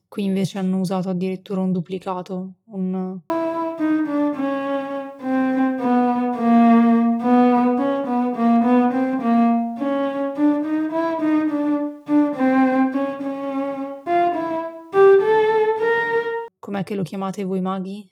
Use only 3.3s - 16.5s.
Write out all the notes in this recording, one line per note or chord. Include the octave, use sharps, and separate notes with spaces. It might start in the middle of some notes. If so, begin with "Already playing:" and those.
Already playing: E4
D#4
D4
C#4
C4
B3
A#3
B3
C#4
B3
A#3
B3
C4
A#3
C#4
D4
D#4
E4
D#4
D4
D4
C4
C#4
C#4
F4
E4
G4
A4
A#4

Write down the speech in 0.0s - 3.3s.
Qui invece hanno usato addirittura un duplicato, un...